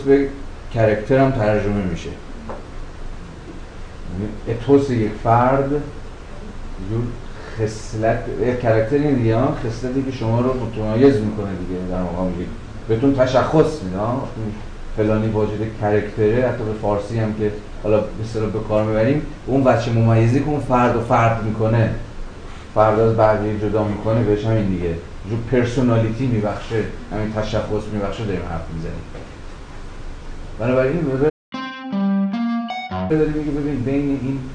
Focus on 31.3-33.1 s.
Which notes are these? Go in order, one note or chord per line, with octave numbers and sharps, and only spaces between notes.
C4
G3
A#3
F#5
F#2